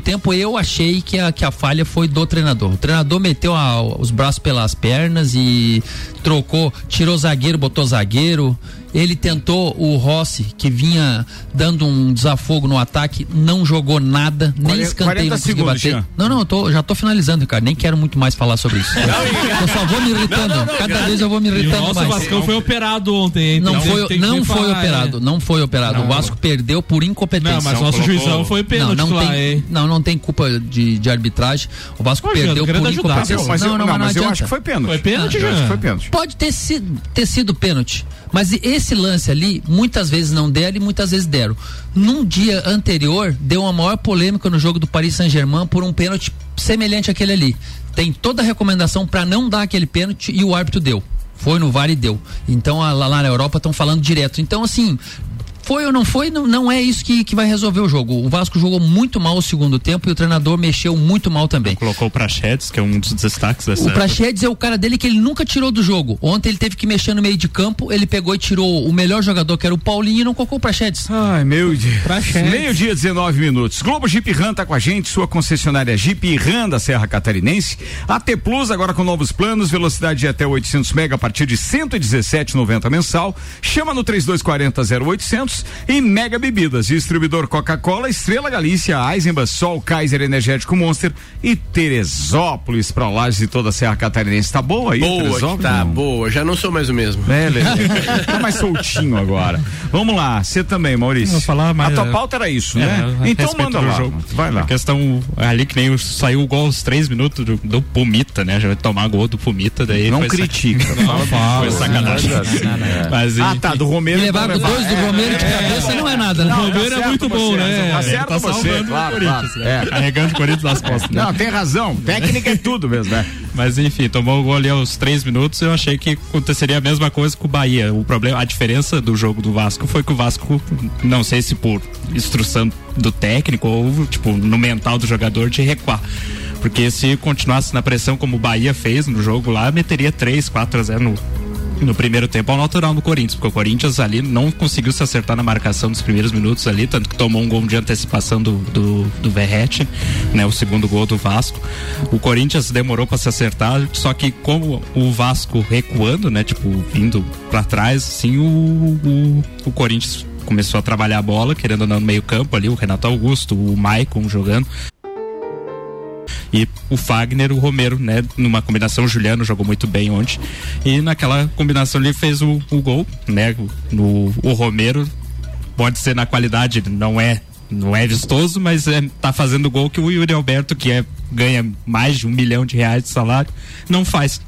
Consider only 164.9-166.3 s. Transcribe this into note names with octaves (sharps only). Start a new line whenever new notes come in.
G4
A3 A4
D#4
G4 A#4
D3
D3 A4 C5
A3
D#4